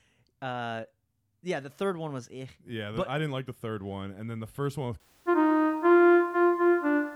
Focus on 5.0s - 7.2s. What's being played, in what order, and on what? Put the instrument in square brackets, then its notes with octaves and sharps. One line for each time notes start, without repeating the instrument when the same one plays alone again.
[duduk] F4
D#4
F4
F4
F4
D4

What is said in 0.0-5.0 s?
uh, yeah, the third one was eh. Yeah, the, But- I didn't like the third one, and then the first one with